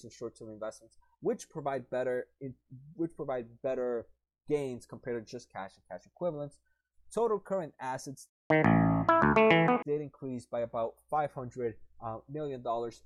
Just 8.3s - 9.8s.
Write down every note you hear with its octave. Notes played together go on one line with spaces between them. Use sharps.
D#3
A1
E4
D2
A3
E3
B3